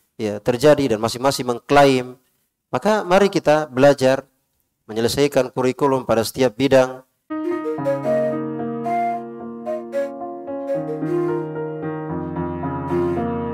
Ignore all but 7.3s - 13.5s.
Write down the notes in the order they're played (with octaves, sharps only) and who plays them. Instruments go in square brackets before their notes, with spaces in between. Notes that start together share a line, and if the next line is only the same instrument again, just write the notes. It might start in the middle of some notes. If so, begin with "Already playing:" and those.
Already playing: [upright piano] D#4
[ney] F4
[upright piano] D#4
[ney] A#4
[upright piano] C#3
[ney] C#5
[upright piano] A#3 [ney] D#5
[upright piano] D#4
A#3
[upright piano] F4 [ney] F5
[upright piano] F4
A#3
[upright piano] F4 [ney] D#5
[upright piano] C#4 [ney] C#5
[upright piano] F4
C#4
[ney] C#5
[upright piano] D#3
[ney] A#4
[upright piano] D#3
[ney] F4
[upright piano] A#4
A#4
D#3
F2
F2
C#3
[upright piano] F2 [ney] F4
[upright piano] A#3